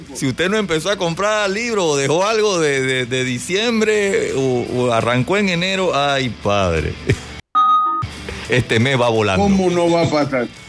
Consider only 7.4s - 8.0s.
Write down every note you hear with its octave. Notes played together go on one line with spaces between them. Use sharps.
C#4 D#6
E4